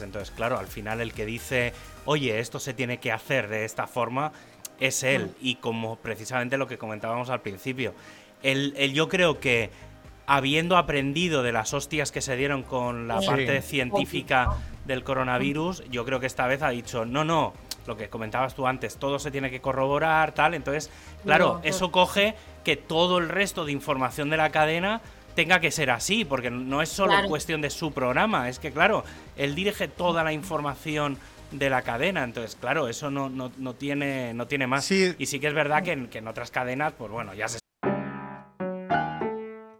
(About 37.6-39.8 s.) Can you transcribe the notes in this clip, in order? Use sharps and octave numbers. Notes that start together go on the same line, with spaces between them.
C#2 G3
F#3
D#2 F5 G5 G#5 F#6
A3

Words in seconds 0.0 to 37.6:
Entonces, claro, al final el que dice, oye, esto se tiene que hacer de esta forma, es él. Mm. Y como precisamente lo que comentábamos al principio, él, yo creo que habiendo aprendido de las hostias que se dieron con la parte científica del coronavirus, yo creo que esta vez ha dicho, no, no, lo que comentabas tú antes, todo se tiene que corroborar, tal. Entonces, claro, eso coge que todo el resto de información de la cadena tenga que ser así, porque no es solo cuestión de su programa, es que, claro, él dirige toda la información de la cadena. Entonces, claro, eso no, no, no tiene, no tiene más. Y sí que es verdad que en, que en, otras cadenas, pues bueno, ya se